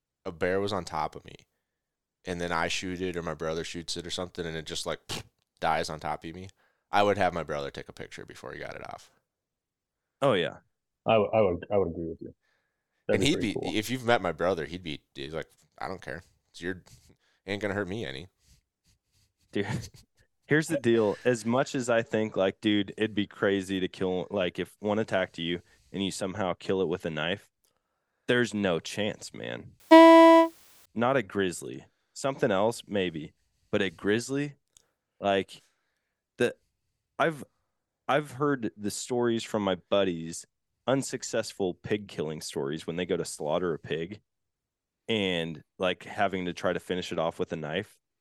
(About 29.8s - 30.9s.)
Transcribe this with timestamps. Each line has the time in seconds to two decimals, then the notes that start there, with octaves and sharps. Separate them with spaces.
29.91 E4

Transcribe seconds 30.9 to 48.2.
Not a grizzly. Something else, maybe. But a grizzly, like the I've I've heard the stories from my buddies, unsuccessful pig killing stories when they go to slaughter a pig and like having to try to finish it off with a knife